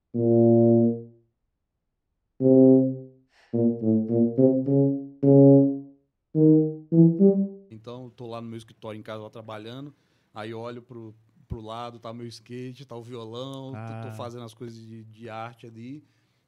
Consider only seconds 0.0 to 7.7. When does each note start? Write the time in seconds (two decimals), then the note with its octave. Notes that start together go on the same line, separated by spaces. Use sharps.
0.14 A#2
2.41 C3
3.53 A#2
3.81 A2
4.09 A#2
4.38 C3
4.67 C#3
5.23 C#3
6.35 D#3
6.92 E3
7.20 G3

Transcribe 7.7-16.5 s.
Então, eu tô lá no meu escritório em casa, lá trabalhando, aí olho pro, pro lado, tá o meu skate, tá o violão, tô- Ah. tô, fazendo as coisas de, de arte ali,